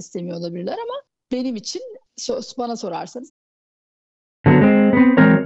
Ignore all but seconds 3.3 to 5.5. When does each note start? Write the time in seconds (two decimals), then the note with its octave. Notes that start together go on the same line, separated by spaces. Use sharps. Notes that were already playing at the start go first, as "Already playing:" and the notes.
4.46 D3 F#3 B3
4.61 G#3 C4
4.93 B3 C4
5.17 E3 F#3 G#3 C4 A#4 C#5